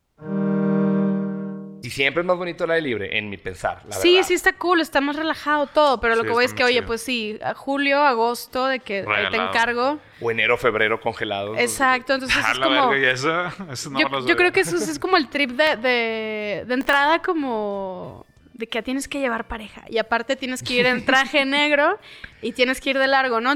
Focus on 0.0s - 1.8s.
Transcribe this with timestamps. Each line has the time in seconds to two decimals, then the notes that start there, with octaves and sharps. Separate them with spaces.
0.21 D#3 G3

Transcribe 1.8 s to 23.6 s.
Y siempre es más bonito el aire libre, en mi pensar, la sí, verdad. sí está cool, está más relajado todo, pero lo Sí, que voy es que, oye, chido. pues sí, a julio, agosto, de que ahí te encargo. O enero, febrero congelado. Exacto, entonces es la como... verga, ¿y eso? Eso no yo, creo que eso es, es como el trip de, de, de entrada como de que tienes que llevar pareja y aparte tienes que ir en traje negro y tienes que ir de largo, ¿no?